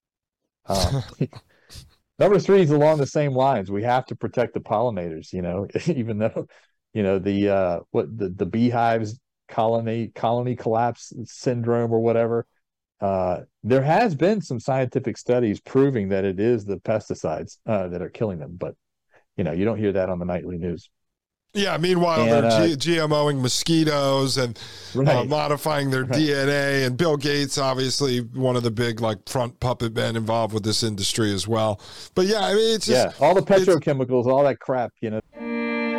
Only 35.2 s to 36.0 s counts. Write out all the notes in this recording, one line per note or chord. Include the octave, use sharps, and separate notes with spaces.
A#3 D4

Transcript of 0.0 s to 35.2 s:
Uh, number three is along the same lines. We have to protect the pollinators, you know, even though, you know, the, uh, what the, the beehives colony, colony collapse syndrome or whatever. Uh, there has been some scientific studies proving that it is the pesticides uh, that are killing them, but you know, you don't hear that on the nightly news. Yeah. Meanwhile, and, they're uh, G- GMOing mosquitoes and uh, right. uh, modifying their right. DNA. And Bill Gates, obviously, one of the big like front puppet men involved with this industry as well. But yeah, I mean, it's just, yeah, all the petrochemicals, all that crap, you know,